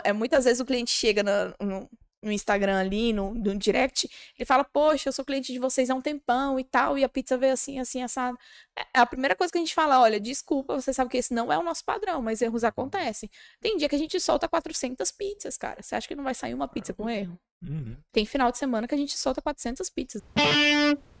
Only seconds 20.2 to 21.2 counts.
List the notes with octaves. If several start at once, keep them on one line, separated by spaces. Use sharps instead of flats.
D4
D3
D4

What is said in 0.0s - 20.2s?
é muitas vezes o cliente chega na- no, no Instagram ali, no, no direct, ele fala, poxa, eu sou cliente de vocês há um tempão e tal, e a pizza veio assim, assim, assado. É a primeira coisa que a gente fala, olha, desculpa, você sabe que esse não é o nosso padrão, mas erros acontecem. Tem dia que a gente solta 400 pizzas, cara. Você acha que não vai sair uma pizza com erro? Uhum. Tem final de semana que a gente solta 400 pizzas